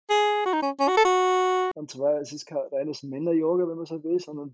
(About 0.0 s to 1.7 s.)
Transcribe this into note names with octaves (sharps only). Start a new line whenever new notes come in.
G#4
F#4
D#4
C#4
C#4
F#4
A4
F#4